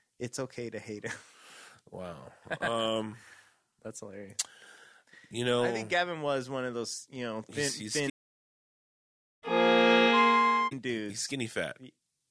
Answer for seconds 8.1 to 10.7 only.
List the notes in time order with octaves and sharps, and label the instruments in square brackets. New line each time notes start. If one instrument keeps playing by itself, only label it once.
[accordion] F3 [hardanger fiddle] A#3 G#4
[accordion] C6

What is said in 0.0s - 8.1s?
It's okay to hate him. Wow. Um, That's hilarious. you know, I think Gavin was one of those, you know, thin, he's, he's thin